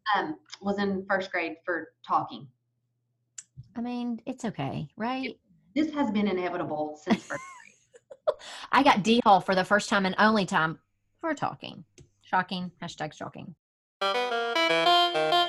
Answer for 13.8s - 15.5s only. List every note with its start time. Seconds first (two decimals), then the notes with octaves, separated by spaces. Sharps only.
14.01 G3
14.14 B3
14.31 A#3
14.55 E4
14.69 E3
14.86 F4
15.14 D#3
15.32 F4